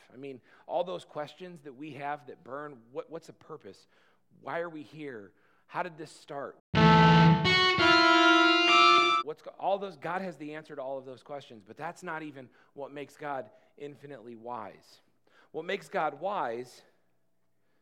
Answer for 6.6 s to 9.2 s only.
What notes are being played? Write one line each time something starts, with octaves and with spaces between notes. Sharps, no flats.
D2 E3 A3
F#4 C#6
E4 F4 F6
D6 E6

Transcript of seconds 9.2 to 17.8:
What's all those God has the answer to all of those questions, but that's not even what makes God infinitely wise. What makes God wise